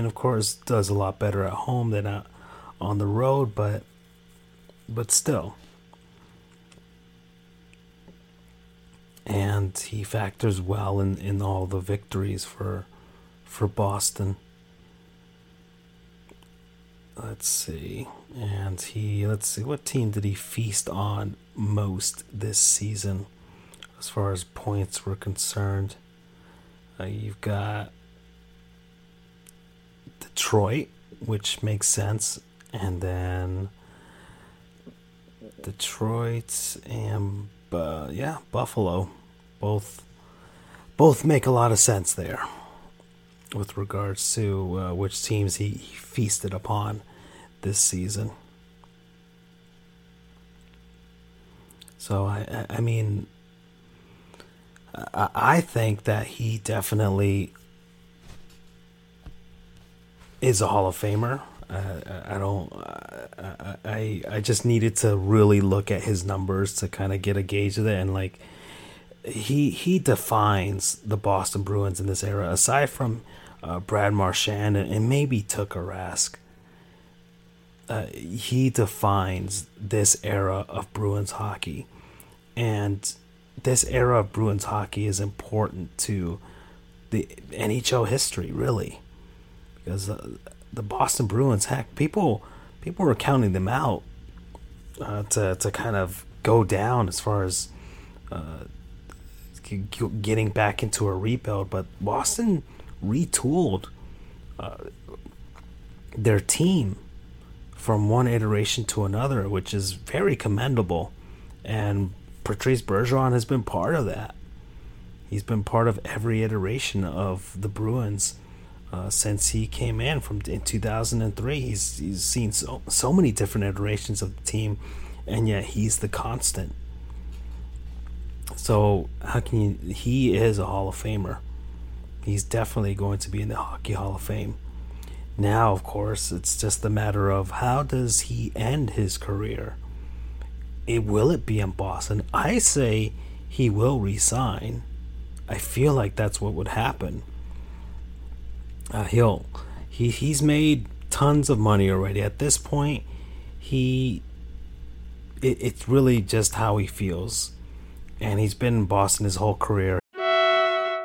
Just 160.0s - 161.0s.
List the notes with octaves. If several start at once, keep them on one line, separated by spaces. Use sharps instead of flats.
F#4 E5